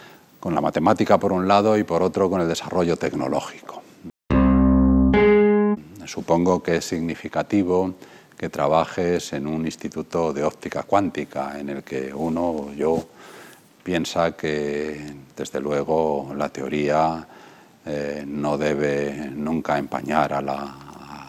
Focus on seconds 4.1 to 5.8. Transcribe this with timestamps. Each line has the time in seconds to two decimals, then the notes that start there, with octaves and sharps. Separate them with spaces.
4.31 C2
5.14 G#3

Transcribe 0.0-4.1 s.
Con la matemática por un lado y por otro con el desarrollo tecnológico.